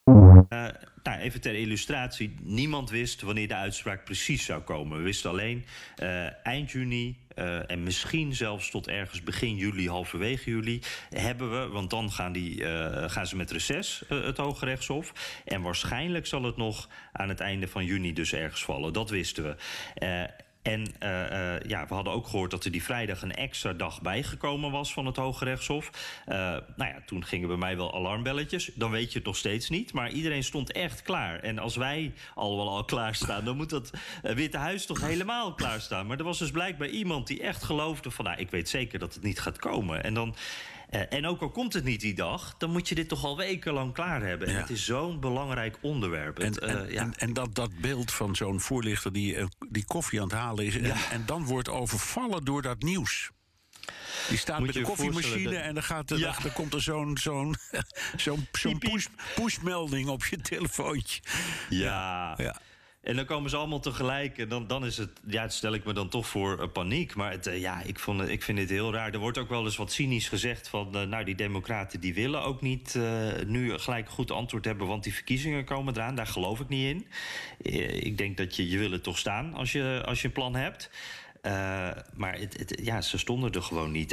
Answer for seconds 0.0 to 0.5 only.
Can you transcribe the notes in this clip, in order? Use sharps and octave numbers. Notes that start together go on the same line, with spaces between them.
C3
G#2
F#2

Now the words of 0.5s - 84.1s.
nou, even ter illustratie, niemand wist wanneer de uitspraak precies zou komen. We wisten alleen eind juni, uh, en misschien zelfs tot ergens begin juli, halverwege juli, hebben we, want dan gaan, die, uh, gaan ze met reces, uh, het Hoge Rechtshof. En waarschijnlijk zal het nog aan het einde van juni dus ergens vallen. Dat wisten we. En uh, uh, ja, we hadden ook gehoord dat er die vrijdag een extra dag bijgekomen was van het Hoge Rechtshof. Uh, nou ja, toen gingen bij mij wel alarmbelletjes. Dan weet je het nog steeds niet. Maar iedereen stond echt klaar. En als wij al wel al klaarstaan, dan moet dat Witte Huis toch helemaal klaarstaan. Maar er was dus blijkbaar iemand die echt geloofde van... nou, ik weet zeker dat het niet gaat komen. En dan... Uh, en ook al komt het niet die dag, dan moet je dit toch al wekenlang klaar hebben. En ja. het is zo'n belangrijk onderwerp. En, het, uh, en, ja. en, en, dat, dat beeld van zo'n voorlichter die, uh, die koffie aan het halen is... Ja. En, en, dan wordt overvallen door dat nieuws. Die staat Moet met de koffiemachine en dan, gaat ja. dan komt er zo'n zo'n zo'n zo'n push, pushmelding op je telefoontje. Ja. ja. En dan komen ze allemaal tegelijk. En dan, dan is het, ja, stel ik me dan toch voor uh, paniek. Maar het, uh, ja, ik, vond, ik vind het heel raar. Er wordt ook wel eens wat cynisch gezegd van... Uh, nou, die democraten die willen ook niet nu gelijk goed antwoord hebben... want die verkiezingen komen eraan. Daar geloof ik niet in. ik denk dat je, je wil het toch staan als je, als je een plan hebt. maar het, het, ja, ze stonden er gewoon niet.